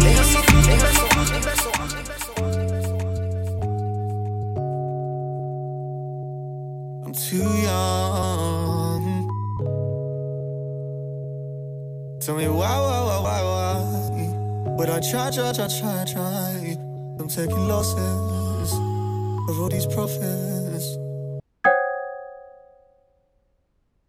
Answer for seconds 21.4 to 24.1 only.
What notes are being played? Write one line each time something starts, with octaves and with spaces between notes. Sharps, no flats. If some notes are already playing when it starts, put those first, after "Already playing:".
C5 C#5 F#5 G5 D#6 G#6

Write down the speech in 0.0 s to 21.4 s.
They got so close, they got. I'm too young. Tell me why, why, why, why, why? But I try, try, try, try, try. I'm taking losses of all these profits.